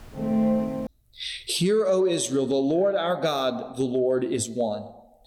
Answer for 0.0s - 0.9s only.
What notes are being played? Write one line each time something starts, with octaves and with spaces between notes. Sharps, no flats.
D#3 A3 C4